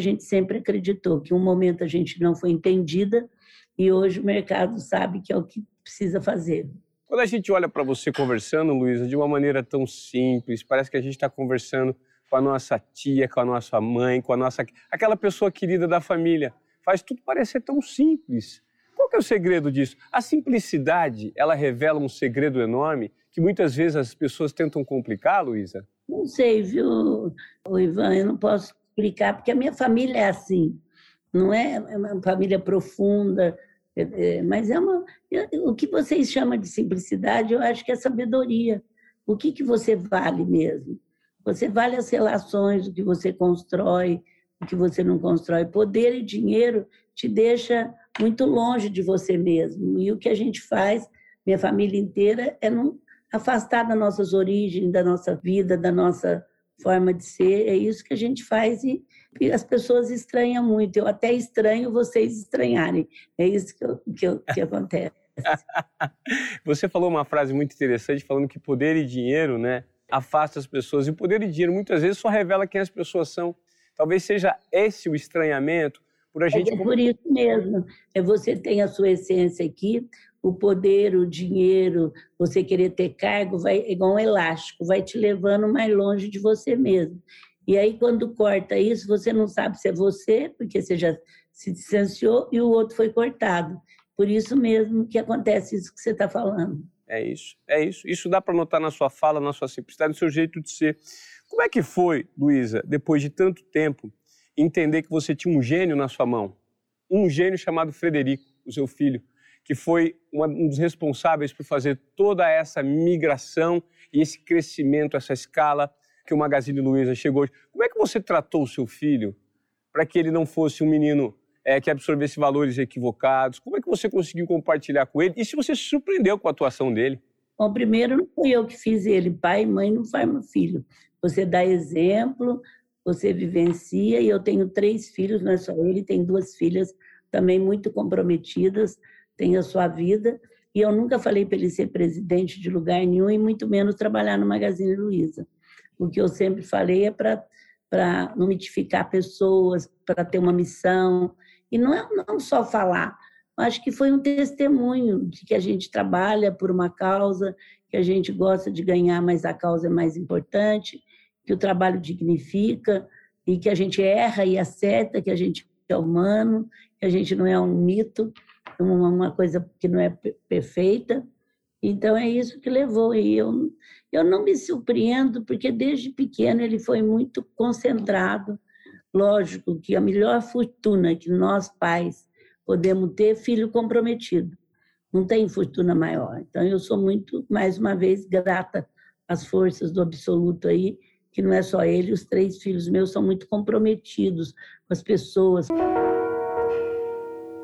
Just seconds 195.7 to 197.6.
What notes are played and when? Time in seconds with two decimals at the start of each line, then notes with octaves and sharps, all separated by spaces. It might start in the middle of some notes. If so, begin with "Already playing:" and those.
Already playing: E4
195.80 F#4
195.96 A#4
196.57 A#4